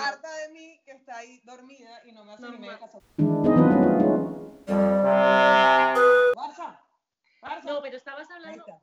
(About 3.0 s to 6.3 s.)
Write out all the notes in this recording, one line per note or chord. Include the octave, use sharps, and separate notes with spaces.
D#3 E3 G#3 D4 E4
B3 D4 D#4 G#4 C5 D#5
E3 F#3 B3 C4 F4 B4
G3 A3 C4 C#4
F4
G#3 C#4 D#4
F2 G3 D5
C3
G#5
B4 D#6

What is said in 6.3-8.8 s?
Barça, Barça. No, pero estabas hablando.